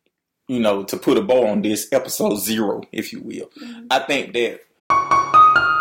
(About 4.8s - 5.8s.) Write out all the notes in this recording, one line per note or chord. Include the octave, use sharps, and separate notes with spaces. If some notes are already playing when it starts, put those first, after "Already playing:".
C#6
C#6
D#6
F6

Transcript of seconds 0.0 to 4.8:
you know to put a bow on this episode zero, if you will, mm-hmm. I think that